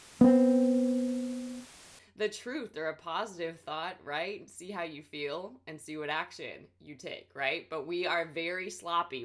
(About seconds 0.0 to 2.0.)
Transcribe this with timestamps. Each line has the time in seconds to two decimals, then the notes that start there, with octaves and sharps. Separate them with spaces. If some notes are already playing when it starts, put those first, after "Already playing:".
0.21 B3 C4